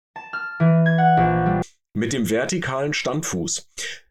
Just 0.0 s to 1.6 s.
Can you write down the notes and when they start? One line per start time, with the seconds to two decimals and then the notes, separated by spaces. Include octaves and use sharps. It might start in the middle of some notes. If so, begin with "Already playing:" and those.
0.16 A5
0.33 F6
0.60 E3
0.86 G#6
0.98 F#5
1.17 A#1
1.46 G3